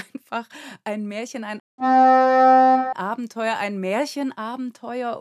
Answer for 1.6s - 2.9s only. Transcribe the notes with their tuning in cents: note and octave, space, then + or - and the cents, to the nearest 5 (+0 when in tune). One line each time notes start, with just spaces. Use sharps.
C4 -15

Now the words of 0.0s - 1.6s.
einfach ein Märchen, ein